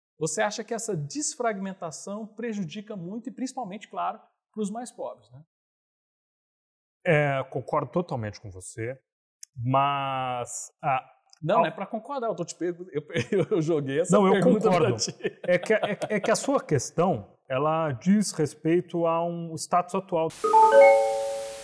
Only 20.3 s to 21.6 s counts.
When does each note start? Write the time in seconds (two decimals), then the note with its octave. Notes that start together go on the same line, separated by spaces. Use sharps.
20.44 A4
20.53 A5
20.62 A4
20.72 C#5
20.81 G5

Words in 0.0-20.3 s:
Você acha que essa desfragmentação prejudica muito e principalmente, claro, para os mais pobres, né? É, concordo totalmente com você, mas a, não, não é para concordar, eu tô te perguntando, eu, eu, joguei essa não, pergunta Não, eu concordo. É que, é, é que a sua questão ela diz respeito a um status atual